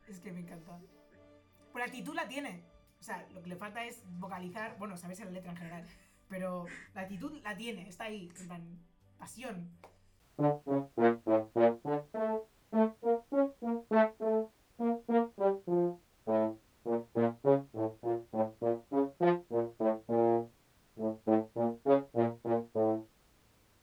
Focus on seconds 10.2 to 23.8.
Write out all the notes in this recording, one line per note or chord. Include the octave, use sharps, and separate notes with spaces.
D3
C#3
A#2
A2
A#2
D3
A3
A3
A#3
C#4
A#3
A3
A3
A#3
A#3
G3
F3
A2
A#2
A#2
C#3
A2
A#2
A2
A#2
C#3
F3
A#2
A2
A#2
A2
A2
A#2
C#3
A#2
A#2
A2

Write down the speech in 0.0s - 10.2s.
Es que me encanta. La actitud la tiene. O sea, lo que le falta es vocalizar. Bueno, saberse la letra en general. Pero la actitud la tiene. Está ahí. En plan, pasión.